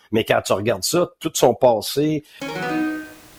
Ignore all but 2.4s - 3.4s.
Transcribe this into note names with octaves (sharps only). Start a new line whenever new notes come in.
C#4
A#4
F#3
B3
D#4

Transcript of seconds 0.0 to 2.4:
Mais quand tu regardes ça, tout son passé